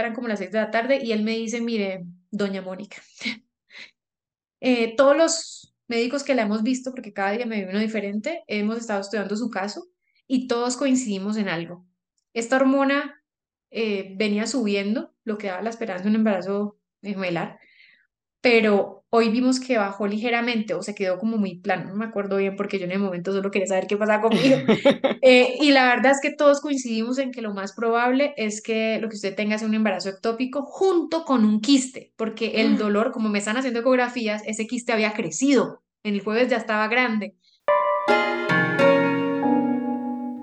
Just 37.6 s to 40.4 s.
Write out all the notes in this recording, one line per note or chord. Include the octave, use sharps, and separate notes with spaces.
D5 B5 C6
F4 G#4 D#5 G#5
C3 D#3 F3
C#4 A#4
B3 D4 G#5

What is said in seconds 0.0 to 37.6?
eran como las seis de la tarde y él me dice, mire, doña Mónica, eh, todos los médicos que la hemos visto, porque cada día me ve uno diferente, hemos estado estudiando su caso y todos coincidimos en algo. Esta hormona eh, venía subiendo, lo que daba la esperanza de un embarazo gemelar, pero hoy vimos que bajó ligeramente o se quedó como muy plano, no me acuerdo bien porque yo en el momento solo quería saber qué pasaba conmigo. Eh, y la verdad es que todos coincidimos en que lo más probable es que lo que usted tenga sea un embarazo ectópico junto con un quiste, porque el dolor, como me están haciendo ecografías, ese quiste había crecido, en el jueves ya estaba grande